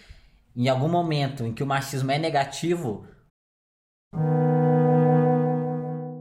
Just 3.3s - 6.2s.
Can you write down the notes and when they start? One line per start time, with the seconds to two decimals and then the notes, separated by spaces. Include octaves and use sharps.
4.16 D#3 B3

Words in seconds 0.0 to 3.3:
em algum momento em que o machismo é negativo,